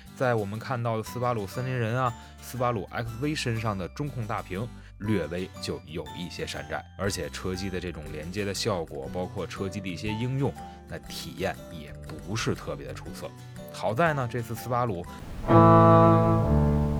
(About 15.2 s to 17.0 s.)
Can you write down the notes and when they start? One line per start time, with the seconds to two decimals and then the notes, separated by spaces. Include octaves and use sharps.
15.44 A2 E3
16.39 D2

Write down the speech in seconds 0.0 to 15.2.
在我们看到的斯巴鲁森林人啊、斯巴鲁 XV 身上的中控大屏，略微就有一些山寨，而且车机的这种连接的效果，包括车机的一些应用，那体验也不是特别的出色。好在呢，这次斯巴鲁